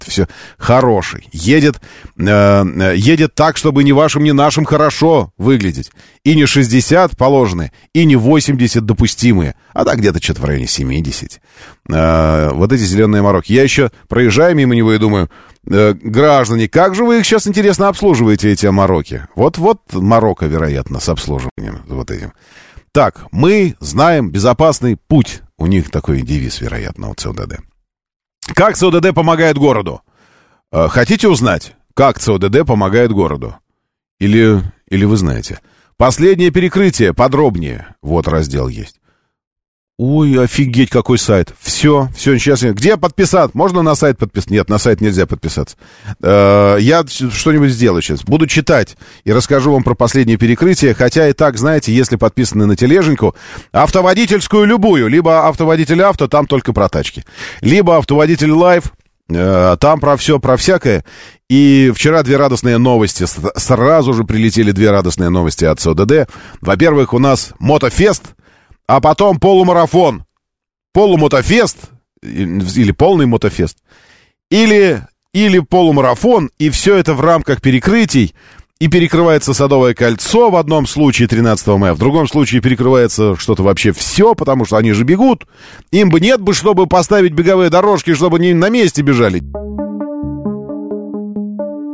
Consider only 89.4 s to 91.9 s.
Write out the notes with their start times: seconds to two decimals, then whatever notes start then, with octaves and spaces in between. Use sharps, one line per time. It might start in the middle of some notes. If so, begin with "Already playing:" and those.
Already playing: C#2
89.55 G#3
89.78 D4
90.00 D4
90.23 C#2
90.45 G#3
90.69 D4
90.91 G#3
91.14 G#3
91.36 G#3
91.59 D4